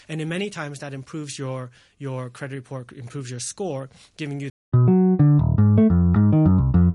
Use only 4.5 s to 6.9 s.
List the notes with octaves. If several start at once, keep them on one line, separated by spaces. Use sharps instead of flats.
B2
F#3
D3
D#1
G#2
A3
F2
G#2
D#3
F#2
C2
F2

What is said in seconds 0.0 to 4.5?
And in many times, that improves your your credit report, improves your score, giving you